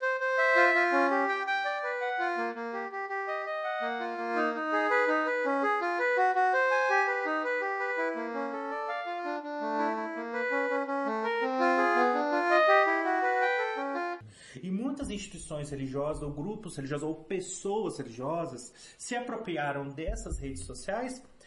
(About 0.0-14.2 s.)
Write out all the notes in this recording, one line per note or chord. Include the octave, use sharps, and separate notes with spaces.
C5
C5
E5
F4
F4
C#4
G4
G5
G5
D5
B4
F#5
F4
A#3
A#3
G4
G4
G4
D#5
D#5
F#5
A#3
F4
A#3
D#4
D#4
G#4
B4
D#4
B4
C#4
G#4
F4
B4
F#4
F#4
C5
G#5
G4
B4
D#4
B4
G4
B4
E4
A#3
C#4
A4
D5
F5
F4
D4
D4
A3
E4
E4
A#3
B4
C#4
C#4
C#4
A3
A#4
C4
F4
G#4
B3
D4
F4
D#5
G4
E4
F#4
B4
G5
A4
C#4
F4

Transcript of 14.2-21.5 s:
Uhum. E muitas instituições religiosas ou grupos religiosos ou pessoas religiosas se apropriaram dessas redes sociais